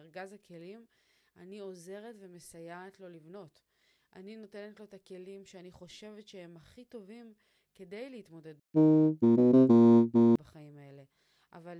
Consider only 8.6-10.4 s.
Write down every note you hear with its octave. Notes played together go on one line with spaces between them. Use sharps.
D#3
A#2
B2
C3
A#2
A#2